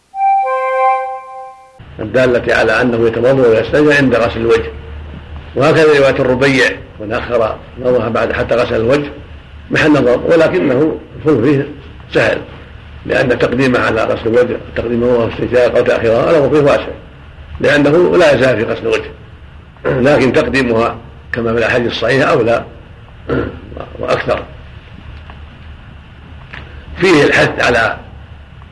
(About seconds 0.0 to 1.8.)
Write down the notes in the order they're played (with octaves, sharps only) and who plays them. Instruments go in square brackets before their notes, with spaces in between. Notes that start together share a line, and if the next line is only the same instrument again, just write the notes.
[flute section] G5
C5
G5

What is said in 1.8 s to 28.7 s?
الدالة على أنه يتمضمض ويستنجى عند غسل الوجه. وهكذا رواية الربيع من أخر نظرها بعد حتى غسل الوجه محل نظر ولكنه الخلف فيه سهل لأن تقديمه على غسل الوجه تقديمه وهو استنشاق أو تاخيرها الامر فيه واسع لأنه لا يزال في غسل الوجه لكن تقديمها كما في الأحاديث الصحيحة أولى وأكثر. فيه الحث على